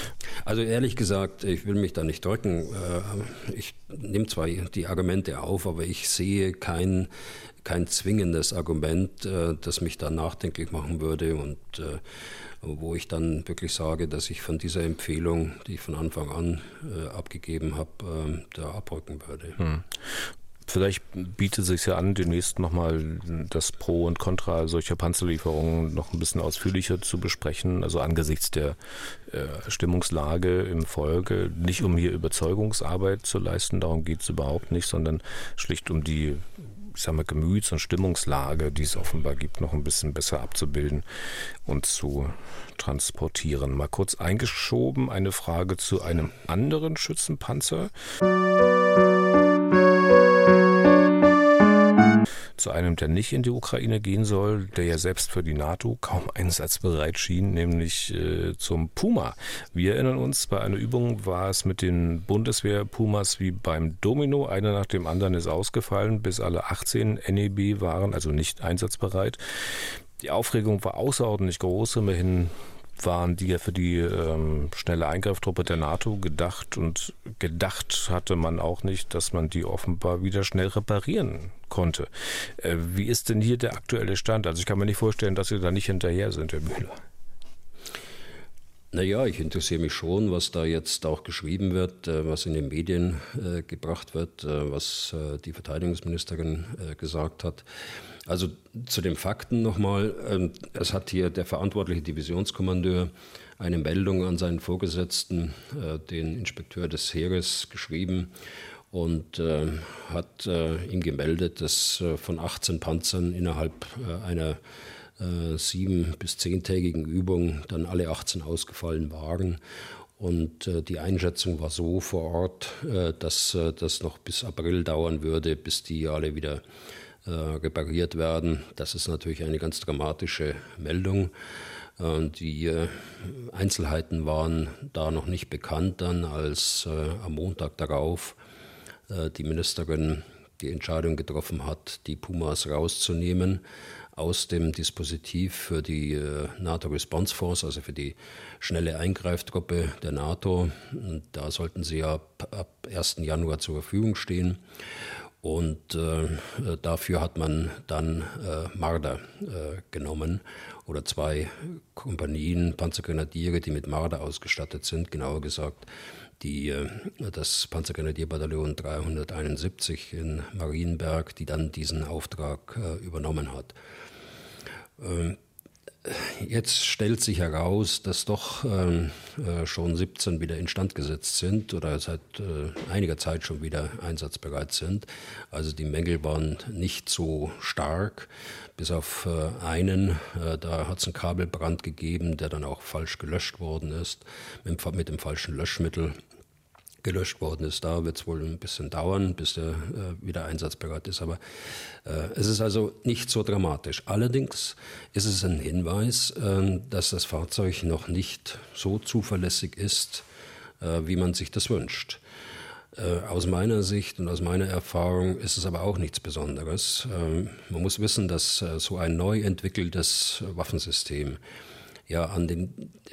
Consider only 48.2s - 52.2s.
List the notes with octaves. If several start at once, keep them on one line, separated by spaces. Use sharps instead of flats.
F#3 D5
B3
F#3
D4
F#3 C#5
B3
F#3
D4
D4 D5
G#3
A2 F#5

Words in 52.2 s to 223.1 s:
zu einem, der nicht in die Ukraine gehen soll, der ja selbst für die NATO kaum einsatzbereit schien, nämlich äh, zum Puma. Wir erinnern uns, bei einer Übung war es mit den Bundeswehr-Pumas wie beim Domino. Einer nach dem anderen ist ausgefallen, bis alle 18 NEB waren, also nicht einsatzbereit. Die Aufregung war außerordentlich groß. Immerhin waren die ja für die ähm, schnelle Eingreiftruppe der NATO gedacht und gedacht hatte man auch nicht, dass man die offenbar wieder schnell reparieren konnte. Äh, wie ist denn hier der aktuelle Stand? Also ich kann mir nicht vorstellen, dass Sie da nicht hinterher sind, Herr Müller. Naja, ich interessiere mich schon, was da jetzt auch geschrieben wird, äh, was in den Medien äh, gebracht wird, äh, was die Verteidigungsministerin gesagt hat. Also zu den Fakten nochmal. Ähm, es hat hier der verantwortliche Divisionskommandeur eine Meldung an seinen Vorgesetzten, den Inspekteur des Heeres, geschrieben und hat ihm gemeldet, dass von 18 Panzern innerhalb einer äh, sieben- bis zehntägigen Übung dann alle 18 ausgefallen waren. Und äh, die Einschätzung war so vor Ort, äh, dass äh, das noch bis April dauern würde, bis die alle wieder äh, repariert werden. Das ist natürlich eine ganz dramatische Meldung. Äh, die Einzelheiten waren da noch nicht bekannt dann, als am Montag darauf die Ministerin die Entscheidung getroffen hat, die Pumas rauszunehmen aus dem Dispositiv für die äh, NATO Response Force, also für die schnelle Eingreiftruppe der NATO. Und da sollten sie ja ab, ab 1. Januar zur Verfügung stehen. Und äh, dafür hat man dann äh, Marder äh, genommen oder zwei Kompanien Panzergrenadiere, die mit Marder ausgestattet sind, genauer gesagt die, äh, das Panzergrenadierbataillon 371 in Marienberg, die dann diesen Auftrag äh, übernommen hat. Jetzt stellt sich heraus, dass doch ähm, äh, schon 17 wieder instand gesetzt sind oder seit äh, einiger Zeit schon wieder einsatzbereit sind. Also die Mängel waren nicht so stark, bis auf äh, einen. Äh, da hat es einen Kabelbrand gegeben, der dann auch falsch gelöscht worden ist mit, mit dem falschen Löschmittel. Gelöscht worden ist. Da wird es wohl ein bisschen dauern, bis der äh, wieder einsatzbereit ist. Aber äh, es ist also nicht so dramatisch. Allerdings ist es ein Hinweis, äh, dass das Fahrzeug noch nicht so zuverlässig ist, äh, wie man sich das wünscht. Äh, aus meiner Sicht und aus meiner Erfahrung ist es aber auch nichts Besonderes. Ähm, man muss wissen, dass äh, so ein neu entwickeltes Waffensystem ja an, den,